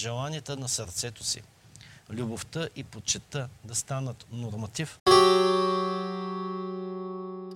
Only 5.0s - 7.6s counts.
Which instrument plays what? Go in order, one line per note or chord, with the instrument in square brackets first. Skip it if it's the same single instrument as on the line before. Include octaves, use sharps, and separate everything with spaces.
[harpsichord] F#3 G4